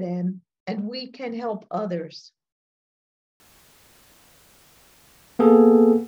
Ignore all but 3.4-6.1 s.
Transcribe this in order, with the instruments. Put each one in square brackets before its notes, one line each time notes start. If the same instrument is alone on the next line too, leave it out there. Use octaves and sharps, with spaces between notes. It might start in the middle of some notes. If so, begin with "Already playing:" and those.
[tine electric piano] A#3 B3 G#4 A4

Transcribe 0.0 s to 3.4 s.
them and we can help others?